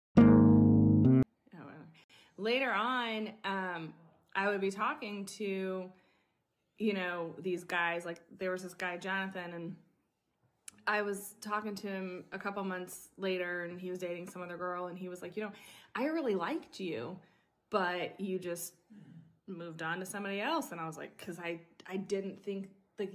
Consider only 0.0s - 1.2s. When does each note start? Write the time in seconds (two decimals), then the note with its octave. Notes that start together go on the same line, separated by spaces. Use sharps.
0.17 G#1 G#2 A#3
1.05 C3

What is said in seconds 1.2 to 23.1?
oh, later on, um, I would be talking to, you know, these guys. Like there was this guy, Jonathan, and I was talking to him a couple months later, and he was dating some other girl, and he was like, you know, I really liked you, but you just moved on to somebody else, and I was like, because I I didn't think like